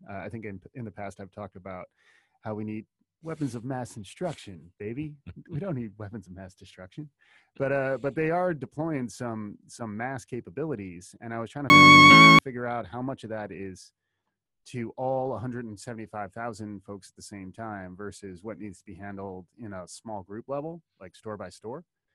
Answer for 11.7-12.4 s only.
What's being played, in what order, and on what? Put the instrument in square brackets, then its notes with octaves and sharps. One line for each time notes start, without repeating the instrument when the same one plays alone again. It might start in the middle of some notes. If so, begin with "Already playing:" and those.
Already playing: [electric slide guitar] G2 D3 F#3 B3 D4 [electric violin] C#6
[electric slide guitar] E3 A3 C#4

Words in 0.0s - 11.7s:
Uh, I think in in the past I've talked about how we need weapons of mass instruction, baby. we don't need weapons of mass destruction, but uh, but they are deploying some some mass capabilities, and I was trying to